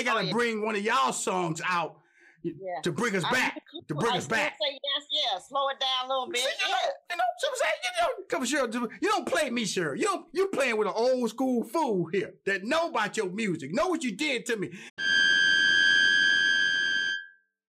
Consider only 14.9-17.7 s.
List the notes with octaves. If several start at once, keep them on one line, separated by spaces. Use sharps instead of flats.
G6 G#6